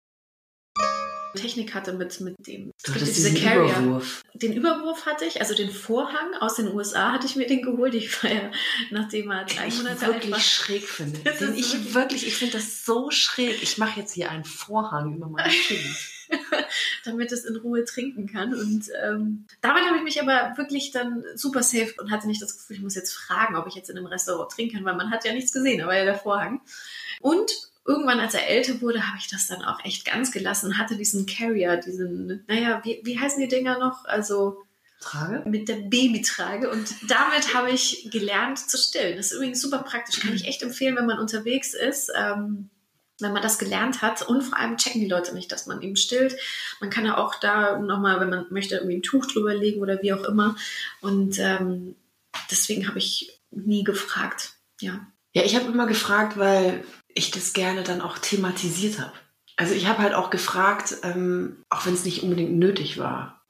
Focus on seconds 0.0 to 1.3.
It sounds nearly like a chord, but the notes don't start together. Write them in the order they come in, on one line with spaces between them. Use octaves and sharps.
D6 D#5 C#5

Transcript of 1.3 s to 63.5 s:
Technik hatte mit, mit dem Du hattest diese diesen Carrier. Überwurf. Den Überwurf hatte ich, also den Vorhang aus den USA hatte ich mir den geholt. Ich war ja, nachdem er drei Monate alt wirklich war. schräg finde. Das Den ich wirklich- wirklich, ich finde das so schräg. Ich mache jetzt hier einen Vorhang über mein Kind. damit es in Ruhe trinken kann. Und ähm, damit habe ich mich aber wirklich dann super safe und hatte nicht das Gefühl, ich muss jetzt fragen, ob ich jetzt in einem Restaurant trinken kann, weil man hat ja nichts gesehen, aber ja der Vorhang. Und irgendwann, als er älter wurde, habe ich das dann auch echt ganz gelassen, hatte diesen Carrier, diesen, naja, wie, wie heißen die Dinger noch? Also Trage? mit der Babytrage und damit habe ich gelernt zu stillen. Das ist übrigens super praktisch, kann ich echt empfehlen, wenn man unterwegs ist. Ähm, wenn man das gelernt hat und vor allem checken die Leute nicht, dass man eben stillt. Man kann ja auch da nochmal, wenn man möchte, irgendwie ein Tuch drüber legen oder wie auch immer. Und ähm, deswegen habe ich nie gefragt. Ja. Ja, ich habe immer gefragt, weil ich das gerne dann auch thematisiert habe. Also ich habe halt auch gefragt, ähm, auch wenn es nicht unbedingt nötig war.